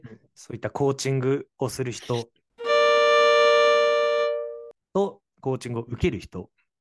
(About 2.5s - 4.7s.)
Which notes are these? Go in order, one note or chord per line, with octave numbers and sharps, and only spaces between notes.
A#4 D5